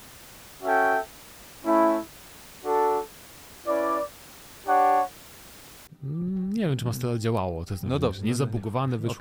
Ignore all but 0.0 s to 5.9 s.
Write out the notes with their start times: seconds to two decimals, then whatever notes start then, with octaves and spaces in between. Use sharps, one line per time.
0.63 C#4 F#4 A4 E5 G5
1.64 A3 C#4 E4
2.65 D4 F#4 A4
3.66 C#4 E4 B4 D5
4.66 D4 G4 C#5 F#5